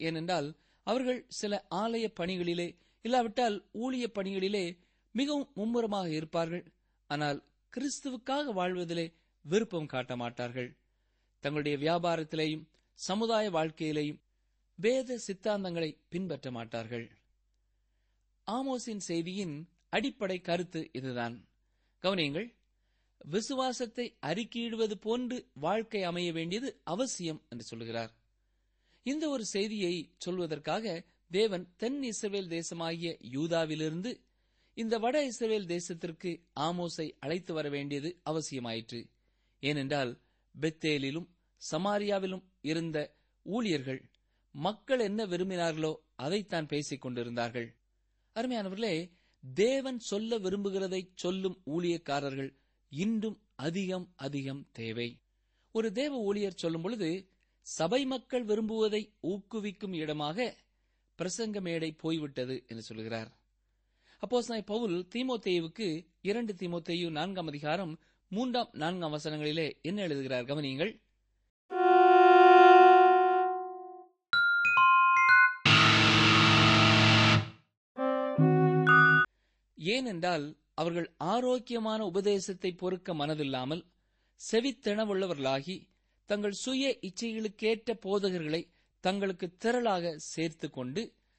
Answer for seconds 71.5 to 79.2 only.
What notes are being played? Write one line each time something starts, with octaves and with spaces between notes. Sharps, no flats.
F4 F#4
F6
D#7
C6
C7
F#6
A2 D#3
C4 D5
D3 D#3 C4 F#4
D6 D#6 F#6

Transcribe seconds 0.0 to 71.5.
ஏனென்றால் அவர்கள் சில ஆலய பணிகளிலே இல்லாவிட்டால் ஊழிய பணிகளிலே மிகவும் மும்முரமாக இருப்பார்கள். ஆனால் கிறிஸ்துவுக்காக வாழ்வதிலே விருப்பம் காட்ட மாட்டார்கள் தங்களுடைய வியாபாரத்திலேயும் சமுதாய வாழ்க்கையிலேயும் வேத சித்தாந்தங்களை பின்பற்ற மாட்டார்கள். ஆமோஸின் செய்தியின் அடிப்படை கருத்து இதுதான். கவனியங்கள் விசுவாசத்தை அறிக்கையிடுவது போன்று வாழ்க்கை அமைய வேண்டியது அவசியம் என்று சொல்கிறார் இந்த ஒரு செய்தியை சொல்வதற்காக தேவன் தென் இஸ்ரேல் தேசமாகிய யூதாவிலிருந்து இந்த வட இஸ்ரேல் தேசத்திற்கு ஆமோஸை அழைத்து வர வேண்டியது அவசியமாயிற்று. ஏனென்றால் பெத்தேலிலும் சமாரியாவிலும் இருந்த ஊழியர்கள் மக்கள் என்ன விரும்பினார்களோ அதைத்தான் பேசிக் கொண்டிருந்தார்கள். அருமையானவர்களே தேவன் சொல்ல விரும்புகிறதை சொல்லும் ஊழியக்காரர்கள் இன்றும் அதிகம் அதிகம் தேவை. ஒரு தேவ ஊழியர் சொல்லும் பொழுது சபை மக்கள் விரும்புவதை ஊக்குவிக்கும் இடமாக பிரசங்க மேடை போய்விட்டது என்று சொல்கிறார். அப்போ பவுல் தீமோத்தேயுவுக்கு இரண்டு தீமோத்தேயு நான்காம் அதிகாரம் மூன்றாம் நான்காம் வசனங்களிலே என்ன எழுதுகிறார் கவனியுங்கள்.